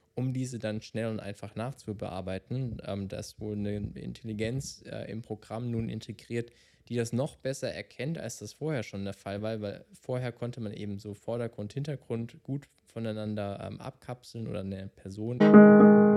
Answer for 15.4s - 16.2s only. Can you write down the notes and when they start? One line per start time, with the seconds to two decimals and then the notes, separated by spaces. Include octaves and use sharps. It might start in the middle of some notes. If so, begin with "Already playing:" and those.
Already playing: D#3 G#3
15.54 G#3
15.80 G#3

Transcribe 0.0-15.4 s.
um diese dann schnell und einfach nachzubearbeiten. Ähm, da ist wohl eine Intelligenz äh, im Programm nun integriert, die das noch besser erkennt, als das vorher schon der Fall war, weil vorher konnte man eben so Vordergrund, Hintergrund gut voneinander ähm, abkapseln oder eine Person